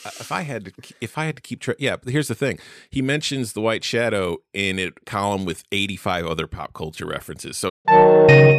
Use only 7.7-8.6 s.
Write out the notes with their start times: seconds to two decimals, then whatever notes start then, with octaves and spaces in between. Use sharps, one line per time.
7.88 D#3 F#3 A5
8.29 C#3 A#6 D#7